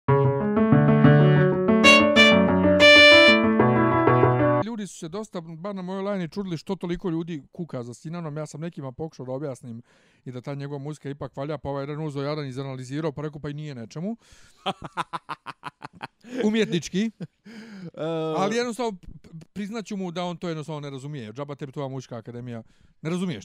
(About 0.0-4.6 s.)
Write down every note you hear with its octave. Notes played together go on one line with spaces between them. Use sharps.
C#3
C#3
G#3
A3
D3
A3
D3
F#3
F#3
F#3
A3
D4 C#5
D4
A3 D5
F#2
F#2
D4
D4 D5
D4
E4
A3
A3
B2
E4
E4
B2
B2
D4